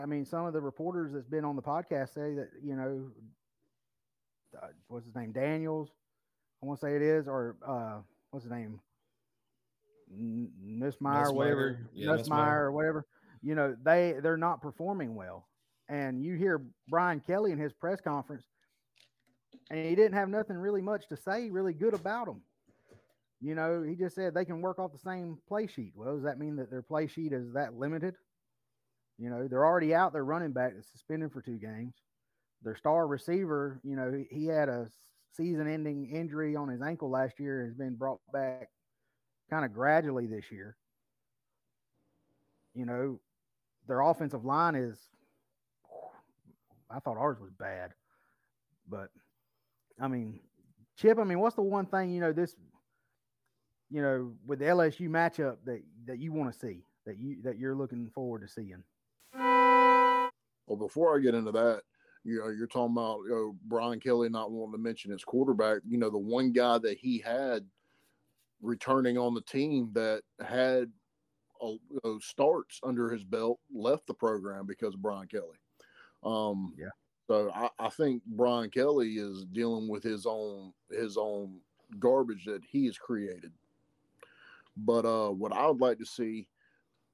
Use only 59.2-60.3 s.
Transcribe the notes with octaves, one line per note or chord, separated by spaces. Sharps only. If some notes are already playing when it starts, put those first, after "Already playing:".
C4 B4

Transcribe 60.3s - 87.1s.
Well, before I get into that, you know, you're talking about you know, Brian Kelly not wanting to mention his quarterback. You know, the one guy that he had returning on the team that had uh, you know, starts under his belt left the program because of Brian Kelly. Um, Yeah. So I, I think Brian Kelly is dealing with his own his own garbage that he has created. But uh, what I would like to see,